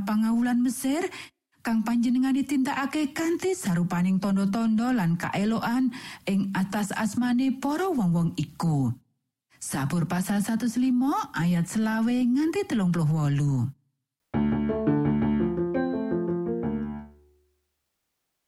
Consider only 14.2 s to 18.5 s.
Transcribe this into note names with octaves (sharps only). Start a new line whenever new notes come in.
D2
D2
A3
D3
D2
D2
F3
F3
C4
A3
F3
F3
A#3
D2